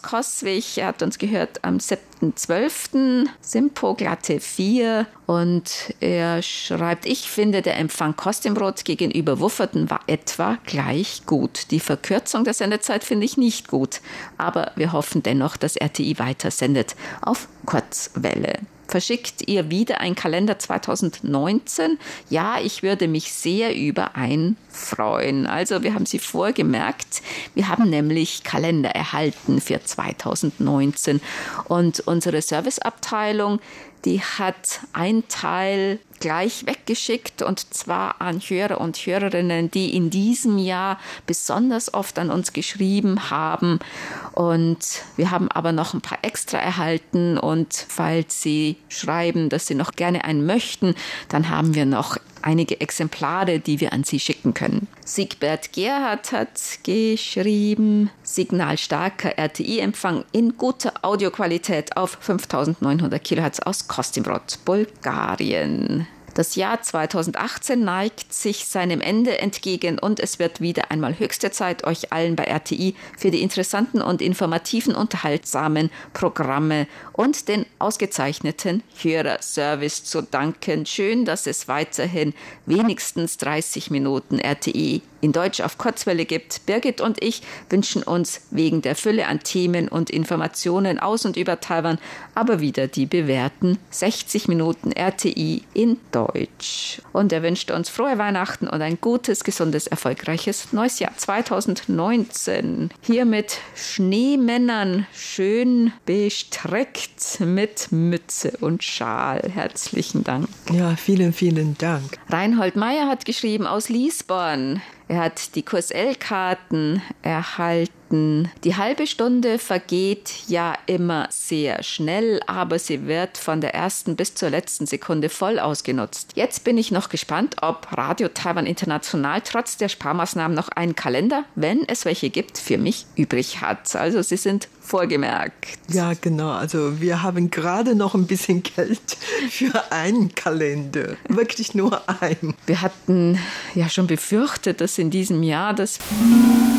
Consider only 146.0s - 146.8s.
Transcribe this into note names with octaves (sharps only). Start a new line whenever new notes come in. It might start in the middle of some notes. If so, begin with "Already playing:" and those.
G#3
A#3
C4
C#4
C#4